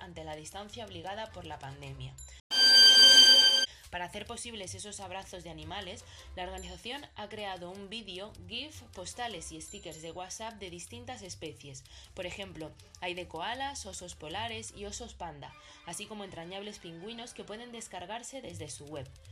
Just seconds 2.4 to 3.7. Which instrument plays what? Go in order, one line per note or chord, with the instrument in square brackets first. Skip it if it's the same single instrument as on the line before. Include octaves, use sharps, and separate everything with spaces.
[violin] G6